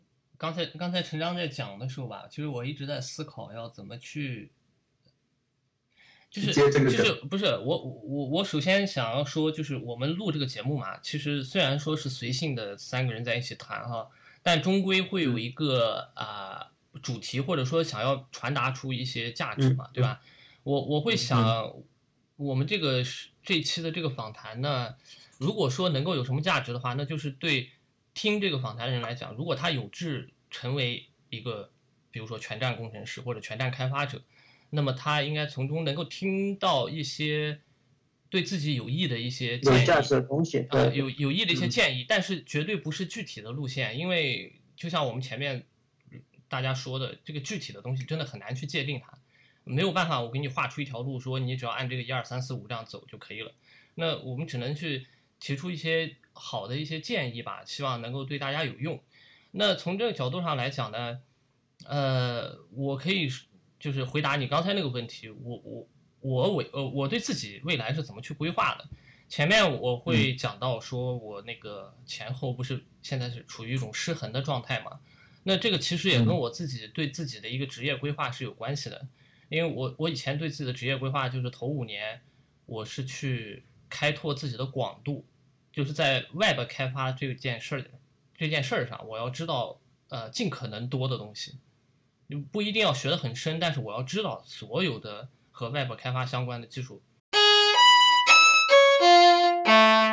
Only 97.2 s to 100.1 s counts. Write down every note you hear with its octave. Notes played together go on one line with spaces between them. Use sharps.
G#4
B5
E6
C#5
F4
A3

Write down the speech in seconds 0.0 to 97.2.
刚才刚才陈章在讲的时候吧，其实我一直在思考要怎么去，就是就是不是我我我首先想要说，就是我们录这个节目嘛，其实虽然说是随性的三个人在一起谈哈，但终归会有一个啊主题，或者说想要传达出一些价值嘛，对吧？我我会想，我们这个这期的这个访谈呢，如果说能够有什么价值的话，那就是对。听这个访谈的人来讲，如果他有志成为一个，比如说全站工程师或者全站开发者，那么他应该从中能够听到一些对自己有益的一些有价值的东西，呃，有有益的一些建议，但是绝对不是具体的路线，因为就像我们前面大家说的，这个具体的东西真的很难去界定它，没有办法，我给你画出一条路，说你只要按这个一二三四五这样走就可以了。那我们只能去提出一些。好的一些建议吧，希望能够对大家有用。那从这个角度上来讲呢，呃，我可以就是回答你刚才那个问题。我我我未呃，我对自己未来是怎么去规划的？前面我会讲到说，我那个前后不是现在是处于一种失衡的状态嘛？那这个其实也跟我自己对自己的一个职业规划是有关系的。因为我我以前对自己的职业规划就是头五年我是去开拓自己的广度。就是在 Web 开发这件事儿 这件事儿上，我要知道呃尽可能多的东西，不一定要学得很深，但是我要知道所有的和 Web 开发相关的技术，